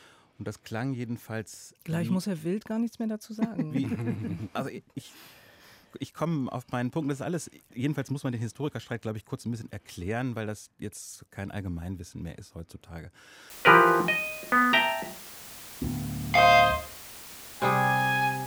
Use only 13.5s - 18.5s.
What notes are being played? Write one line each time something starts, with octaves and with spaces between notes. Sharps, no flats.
E3 F3 G4 A#4 B4
D#5
B3
E5 G5 A5 A#5
D1 D2 B3
C5 D#5 F5
C3 G3 G#4 G#5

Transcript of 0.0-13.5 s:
Und das klang jedenfalls. Gleich muss Herr Wild gar nichts mehr dazu sagen. Wie, also ich, ich komme auf meinen Punkt. Das ist alles, jedenfalls muss man den Historikerstreit, glaube ich, kurz ein bisschen erklären, weil das jetzt kein Allgemeinwissen mehr ist heutzutage.